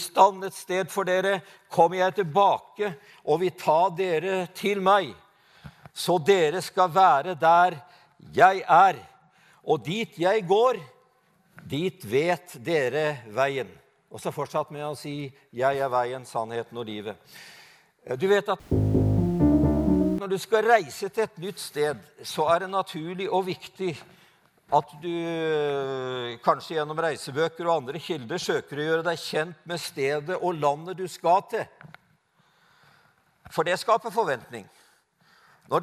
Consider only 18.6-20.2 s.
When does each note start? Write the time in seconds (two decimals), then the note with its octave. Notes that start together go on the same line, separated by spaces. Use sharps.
18.71 G#1
18.94 G#1
19.17 F3
19.40 D2 D4
19.52 D#4
19.63 D2 D4
19.76 D#4
19.86 F#3 D4
20.00 D#4